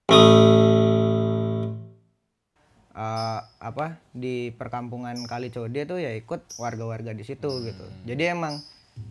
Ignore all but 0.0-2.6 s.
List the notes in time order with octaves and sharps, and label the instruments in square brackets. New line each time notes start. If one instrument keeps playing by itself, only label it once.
[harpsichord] A1 A3 D#6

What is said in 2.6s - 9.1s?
eh, apa di perkampungan Kalicode tuh ya ikut warga-warga di situ gitu. Jadi emang